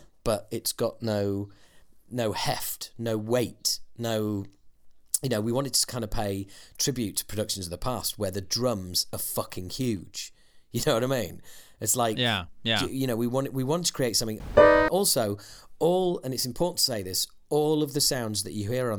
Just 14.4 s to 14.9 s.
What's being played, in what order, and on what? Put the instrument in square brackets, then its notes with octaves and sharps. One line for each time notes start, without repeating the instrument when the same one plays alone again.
[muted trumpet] D#4 [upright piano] B4 D5